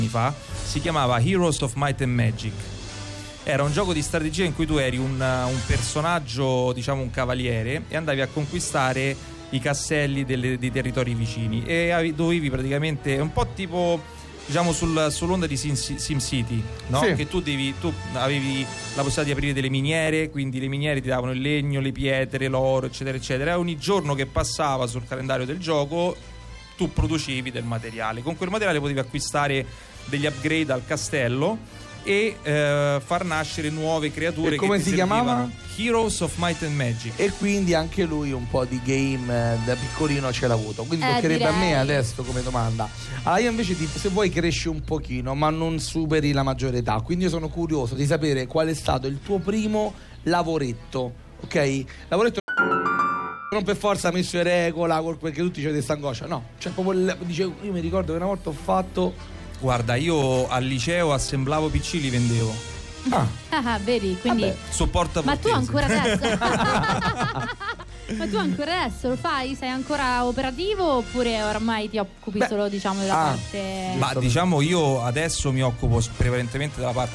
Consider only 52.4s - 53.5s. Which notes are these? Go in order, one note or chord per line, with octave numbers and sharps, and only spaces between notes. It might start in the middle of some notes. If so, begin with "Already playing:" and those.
F#6
F1 F2 C#3 F#3 A3 F6
E6
D6
D6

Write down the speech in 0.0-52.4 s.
anni fa. Si chiamava Heroes of Might and Magic. Era un gioco di strategia in cui tu eri un, un personaggio, diciamo un cavaliere, e andavi a conquistare i castelli delle- dei territori vicini. E avevi- dovevi praticamente, un po' tipo, diciamo, sul- sull'onda di Sim, SimCity, no? Sì. Che tu, devi, tu avevi la possibilità di aprire delle miniere, quindi le miniere ti davano il legno, le pietre, l'oro, eccetera, eccetera. E ogni giorno che passava sul calendario del gioco tu producevi del materiale. Con quel materiale potevi acquistare degli upgrade al castello e eh, far nascere nuove creature E come si chiamava? Heroes of Might and Magic. E quindi anche lui un po' di game eh, da piccolino ce l'ha avuto. Quindi Eh, toccherebbe a me direi. adesso come domanda. Allora io invece ti- se vuoi cresci un pochino, ma non superi la maggiore età. Quindi io sono curioso di sapere qual è stato il tuo primo lavoretto. Ok? Lavoretto